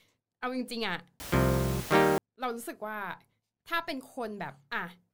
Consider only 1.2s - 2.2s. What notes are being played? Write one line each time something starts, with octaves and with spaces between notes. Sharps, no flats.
C2 C3 F3
D#3 G3 A#3 D#4 G4